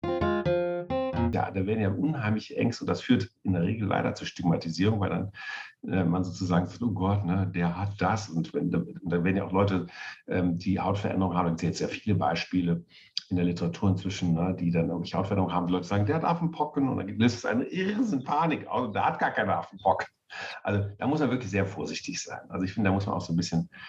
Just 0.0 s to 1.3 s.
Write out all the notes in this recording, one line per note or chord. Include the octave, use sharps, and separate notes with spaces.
C4 F4
G#3 F4
F3
C4
F2 A#2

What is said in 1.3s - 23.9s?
ja, da werden ja unheimliche Ängste und das führt in der Regel leider zur Stigmatisierung, weil dann äh, man sozusagen sagt, oh Gott, ne, der hat das und wenn, da, da werden ja auch Leute, ähm, die Hautveränderungen haben, es jetzt sehr viele Beispiele in der Literatur inzwischen, ne, die dann irgendwelche Hautveränderungen haben, die Leute sagen, der hat Affenpocken und dann gibt es eine irrsinnig Panik, also der hat gar keine Affenpocken. Also da muss man wirklich sehr vorsichtig sein. Also ich finde, da muss man auch so ein bisschen